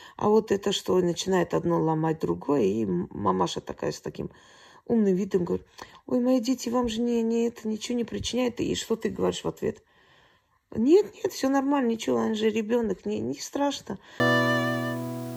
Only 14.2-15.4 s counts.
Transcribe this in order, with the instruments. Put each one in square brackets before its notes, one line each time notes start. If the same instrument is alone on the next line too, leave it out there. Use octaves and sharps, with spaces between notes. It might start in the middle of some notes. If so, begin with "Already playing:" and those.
Already playing: [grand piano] B2 B3 E4 [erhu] D5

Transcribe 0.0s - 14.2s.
А вот это что? И начинает одно ломать другое, и мамаша такая с таким умным видом говорит, ой, мои дети, вам же не, не это ничего не причиняет. И что ты говоришь в ответ? Нет, нет, все нормально, ничего, он же ребенок, не, не страшно.